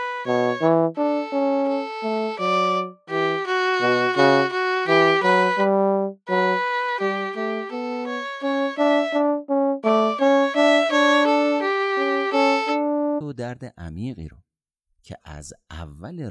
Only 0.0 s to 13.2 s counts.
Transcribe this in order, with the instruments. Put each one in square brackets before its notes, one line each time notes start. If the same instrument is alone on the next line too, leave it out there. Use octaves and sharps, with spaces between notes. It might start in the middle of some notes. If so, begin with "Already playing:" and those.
Already playing: [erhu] B4
[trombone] B2 [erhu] C#5
[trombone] E3
[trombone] D4 [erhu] A4
[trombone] C#4
[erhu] A4
[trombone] A3
[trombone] F#3 [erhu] D5
[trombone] E3 [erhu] G4
[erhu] F#4
[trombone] B2
[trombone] C#3 [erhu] F#4
[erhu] F#4
[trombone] E3 [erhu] G4
[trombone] F#3 [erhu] B4
[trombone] G3
[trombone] F#3 [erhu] B4
[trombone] G3 [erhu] G4
[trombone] A3 [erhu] G4
[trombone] B3 [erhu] A4
[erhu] C#5
[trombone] C#4 [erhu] C#5
[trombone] D4 [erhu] E5
[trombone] D4
C#4
[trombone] A3 [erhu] D5
[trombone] C#4 [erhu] C#5
[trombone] D4 [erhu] E5
[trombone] D4 [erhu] C#5
[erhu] A4
G4
[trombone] C#4
[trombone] C#4 [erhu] A4
[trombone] D4